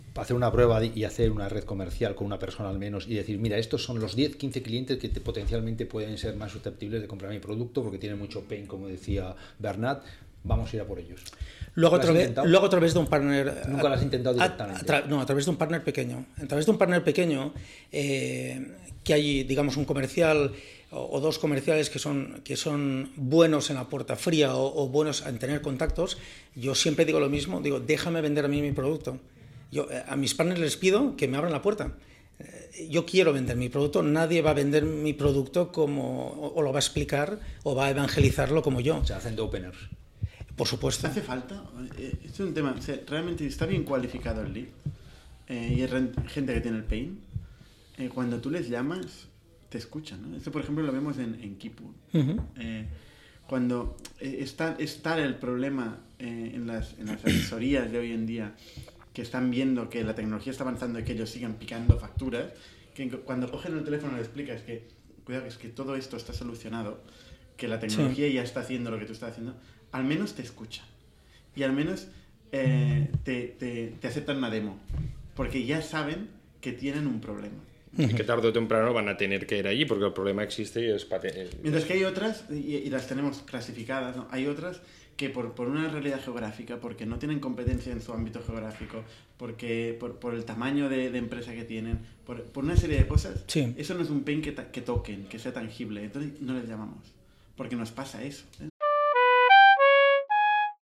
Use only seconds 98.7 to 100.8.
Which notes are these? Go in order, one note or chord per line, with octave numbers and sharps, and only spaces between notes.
D5
B4
G5
C#5
G#5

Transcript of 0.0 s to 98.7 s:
hacer una prueba y hacer una red comercial con una persona al menos y decir, mira, estos son los 10, 15 clientes que te, potencialmente pueden ser más susceptibles de comprar mi producto porque tienen mucho pain, como decía Bernat, vamos a ir a por ellos. Luego a, ¿Lo has través, luego a través de un partner... Nunca lo has intentado directamente. a no, a través de un partner pequeño. A través de un partner pequeño, eh, que hay, digamos, un comercial o, o dos comerciales que son, que son buenos en la puerta fría o, o buenos en tener contactos, yo siempre digo lo mismo, digo, déjame vender a mí mi producto. Yo eh, a mis partners les pido que me abran la puerta. Eh, Yo quiero vender mi producto, nadie va a vender mi producto como, o, o lo va a explicar o va a evangelizarlo como yo, Se hacen de openers. Por supuesto. ¿Hace falta? Esto es un tema. o sea, realmente está bien cualificado el lead. eh, y hay gente que tiene el pain. eh, cuando tú les llamas, te escuchan. ¿no? Esto, por ejemplo, lo vemos en, en Kipu. Ujú. Eh, cuando eh, está, está el problema eh, en, las, en las asesorías de hoy en día, que están viendo que la tecnología está avanzando y que ellos sigan picando facturas, que cuando cogen el teléfono le explicas que, cuidado, que es que todo esto está solucionado, que la tecnología ya está haciendo lo que tú estás haciendo, al menos te escuchan. Y al menos eh, te, te- te aceptan una demo, porque ya saben que tienen un problema. y que tarde o temprano van a tener que ir allí porque el problema existe y es patente. Mientras que hay otras, y, y las tenemos clasificadas, ¿no? hay otras que por, por una realidad geográfica, porque no tienen competencia en su ámbito geográfico, porque por, por el tamaño de, de empresa que tienen, por, por una serie de cosas, Sí. eso no es un pain que, ta- que toquen, que sea tangible. Entonces no les llamamos. Porque nos pasa eso, ¿eh?